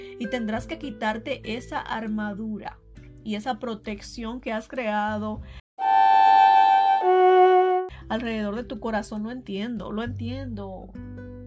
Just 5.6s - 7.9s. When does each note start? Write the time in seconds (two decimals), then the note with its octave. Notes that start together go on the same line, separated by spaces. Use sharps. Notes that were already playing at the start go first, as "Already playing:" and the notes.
5.83 G5 A5
7.04 F#4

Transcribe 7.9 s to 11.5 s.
alrededor de tu corazón. Lo entiendo, lo entiendo.